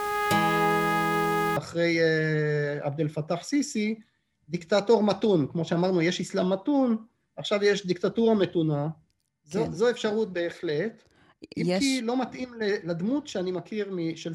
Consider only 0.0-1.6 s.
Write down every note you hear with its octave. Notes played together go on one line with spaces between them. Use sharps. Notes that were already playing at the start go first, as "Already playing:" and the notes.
Already playing: G#4
E3 G#3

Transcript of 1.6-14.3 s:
אחרי אה, עבד אל פתח סיסי, דיקטטור מתון, כמו שאמרנו, יש אסלאם מתון, עכשיו יש דיקטטורה מתונה, כן. זו, זו אפשרות בהחלט. יש... אם כי לא מתאים לדמות שאני מכיר של